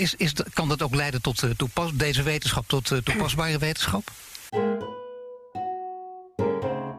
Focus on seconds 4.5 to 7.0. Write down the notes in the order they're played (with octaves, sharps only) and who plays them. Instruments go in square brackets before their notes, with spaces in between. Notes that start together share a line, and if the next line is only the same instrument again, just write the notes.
[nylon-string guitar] G#3 A#3 B3 G#4 E5 G5
B4
F#4
D3 G3 A#3 C#4 G#4 A#4
D2 C#3 C4 D#4 C5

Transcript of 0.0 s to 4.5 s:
Is, is, kan dat ook leiden tot toepas, deze wetenschap tot toepasbare wetenschap?